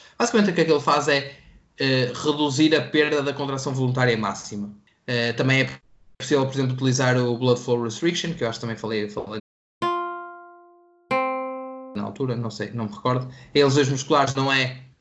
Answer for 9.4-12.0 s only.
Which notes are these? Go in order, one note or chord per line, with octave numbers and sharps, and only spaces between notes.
F4
C4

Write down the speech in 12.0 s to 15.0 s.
na altura, não sei, não me recordo. Em lesões musculares não é,